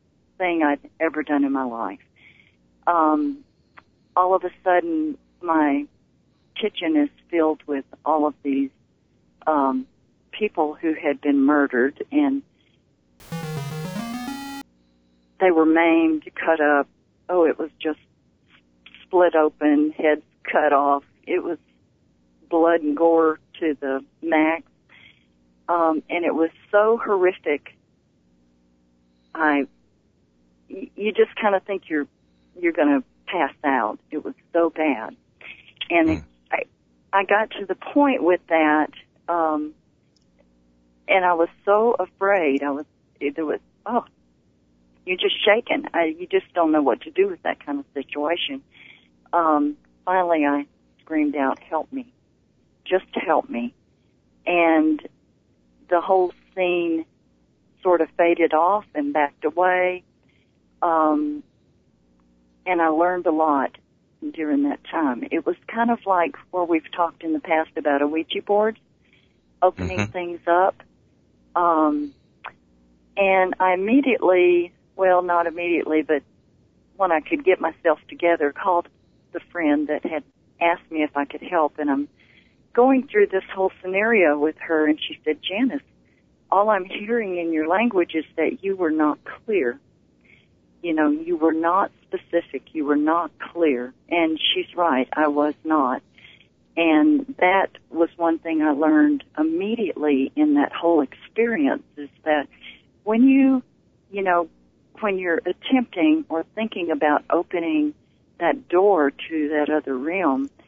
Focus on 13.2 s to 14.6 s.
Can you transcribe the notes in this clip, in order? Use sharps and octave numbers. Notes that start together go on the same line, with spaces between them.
E3
D#3
C#3
D#3
F#3
G#3
A#3
B3
C#4